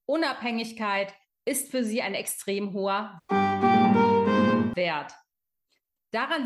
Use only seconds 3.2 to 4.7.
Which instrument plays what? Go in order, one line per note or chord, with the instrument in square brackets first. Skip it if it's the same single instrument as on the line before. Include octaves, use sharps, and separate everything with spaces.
[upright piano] G2 [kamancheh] G4
[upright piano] A#2 [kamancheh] G4
[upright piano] G#2
G2
[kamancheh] A#4
[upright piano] G#2 [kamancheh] C5
[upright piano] A#2
G#2